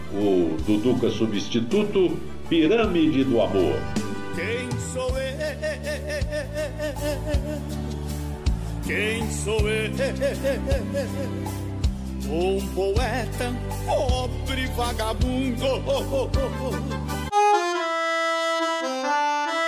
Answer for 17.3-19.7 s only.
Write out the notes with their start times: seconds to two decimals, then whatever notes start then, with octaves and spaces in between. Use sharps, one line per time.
17.32 G#4
17.53 F4
17.75 E4
18.61 E4
18.82 C4
19.04 D4
19.46 E4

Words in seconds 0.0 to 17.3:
o Duduca substituto, Pirâmide do Amor. Quem sou eu? Quem sou eu? Um poeta, pobre vagabundo.